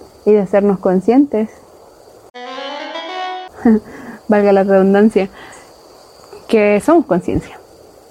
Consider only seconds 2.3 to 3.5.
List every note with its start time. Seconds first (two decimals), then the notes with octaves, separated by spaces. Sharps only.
2.35 B3
2.46 C4
2.57 C#4
2.69 D4
2.79 D#4
2.94 E4
3.09 F#4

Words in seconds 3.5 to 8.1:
valga la redundancia, que somos conciencia,